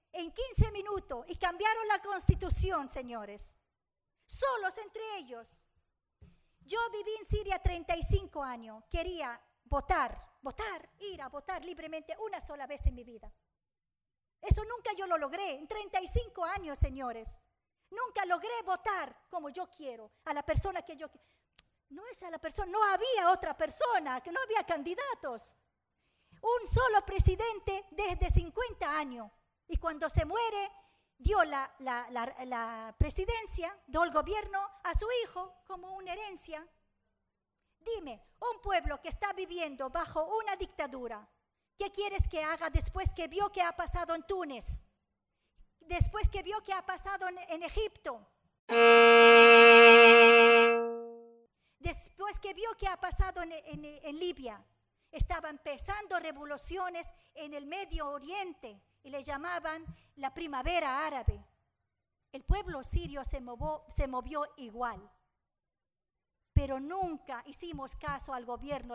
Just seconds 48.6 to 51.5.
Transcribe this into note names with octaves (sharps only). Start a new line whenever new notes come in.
A#3 E6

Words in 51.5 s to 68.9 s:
después que vio que ha pasado en, Libia. Estaba empezando revoluciones en el Medio Oriente y le llamaban la primavera árabe. El pueblo sirio se se movió igual, pero nunca hicimos caso al gobierno.